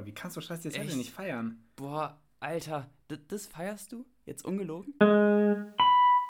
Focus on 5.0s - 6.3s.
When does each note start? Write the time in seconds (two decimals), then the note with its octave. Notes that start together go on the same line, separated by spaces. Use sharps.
5.01 G#3
5.80 B5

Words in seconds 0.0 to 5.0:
Wie kannst du Stracciatella nicht feiern? Boah, Alter, das feierst du? Jetzt ungelogen?